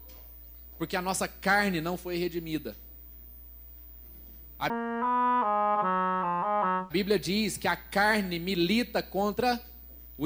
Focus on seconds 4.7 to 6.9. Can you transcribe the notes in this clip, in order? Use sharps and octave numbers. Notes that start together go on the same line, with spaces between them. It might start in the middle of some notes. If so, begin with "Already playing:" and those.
Already playing: A#3
B3
G#3
G#3
F#3
F3
G#3
F#3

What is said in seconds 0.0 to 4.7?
Porque a nossa carne não foi redimida. A